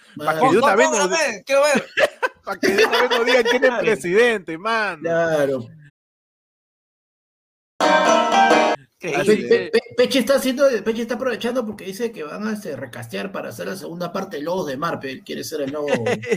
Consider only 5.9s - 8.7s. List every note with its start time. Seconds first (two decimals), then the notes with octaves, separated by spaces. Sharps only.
7.80 F#3 G#3 C4 D#4 D5
8.05 A#3 B4 E5 B5
8.32 A#3 G4
8.50 A#3 D4 D#4 F#4 G#4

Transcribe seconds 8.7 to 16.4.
¿Qué Así Pe-? Pe- Pe- Peche está haciendo, Peche está aprovechando porque dice que van a este, recastear para hacer la segunda parte de Lobos de Mar, pe, él quiere ser el nuevo.